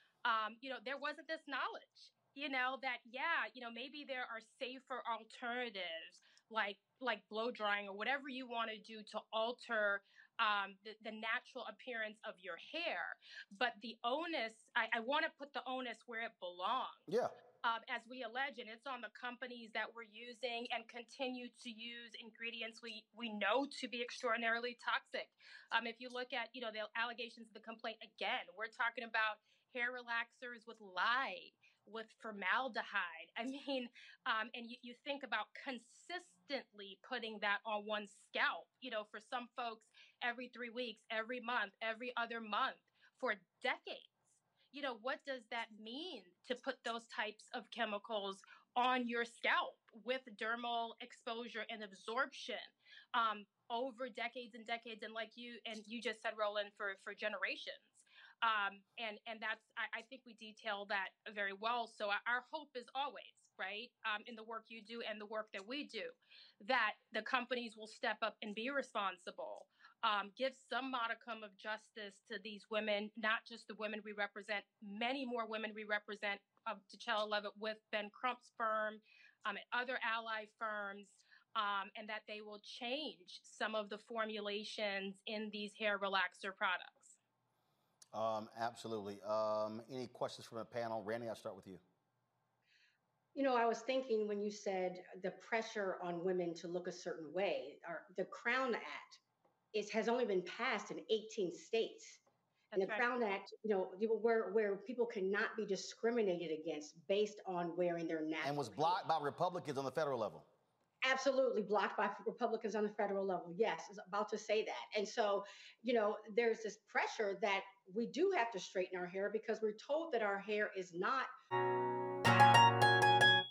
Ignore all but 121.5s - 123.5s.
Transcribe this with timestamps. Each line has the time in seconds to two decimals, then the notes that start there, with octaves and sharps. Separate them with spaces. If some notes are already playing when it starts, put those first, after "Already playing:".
Already playing: B2 F#3 C#4 A#5
122.25 A#2 F#3 C#4 A#5
122.40 G#5
122.54 A#5
122.82 G#5
123.02 G#5
123.21 G#5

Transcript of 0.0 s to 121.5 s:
um, you know, there wasn't this knowledge you know that yeah you know maybe there are safer alternatives like like blow drying or whatever you want to do to alter um, the, the natural appearance of your hair but the onus i, I want to put the onus where it belongs yeah um, as we allege, and it's on the companies that we're using and continue to use ingredients we, we know to be extraordinarily toxic. Um, if you look at, you know, the allegations of the complaint, again, we're talking about hair relaxers with lye, with formaldehyde. I mean, um, and you, you think about consistently putting that on one's scalp, you know, for some folks, every three weeks, every month, every other month for decades you know, what does that mean to put those types of chemicals on your scalp with dermal exposure and absorption um, over decades and decades? And like you and you just said, Roland, for for generations. Um, and and that's I, I, think we detail that very well. So our, hope is always right um, in the work you do and the work that we do, that the companies will step up and be responsible um, give some modicum of justice to these women, not just the women we represent, many more women we represent of DiCello Levitt with Ben Crump's firm um, and other ally firms, um, and that they will change some of the formulations in these hair relaxer products. Um, absolutely. Um, any questions from the panel? Randy, I'll start with you. You know, I was thinking when you said the pressure on women to look a certain way, or the Crown Act it has only been passed in 18 states. and the right. Crown Act, you know, where where people cannot be discriminated against based on wearing their natural and was blocked hair. by Republicans on the federal level. Absolutely blocked by Republicans on the federal level. Yes, I was about to say that. And so, you know, there's this pressure that we do have to straighten our hair because we're told that our hair is not